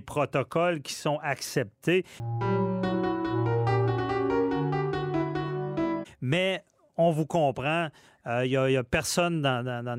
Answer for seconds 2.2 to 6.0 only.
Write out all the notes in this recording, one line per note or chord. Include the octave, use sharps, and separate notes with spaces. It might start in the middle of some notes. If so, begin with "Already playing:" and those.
Already playing: A#2
F#3 G3
E4 F#4
F#4
A#2 F#4
A#4
C#4 G4
F#4
F#4
C#4 G4
A#4
D3 F#4
G4
D3 F#4
E4
G3 F#4
B3 E4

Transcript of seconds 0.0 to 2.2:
protocoles qui sont acceptés?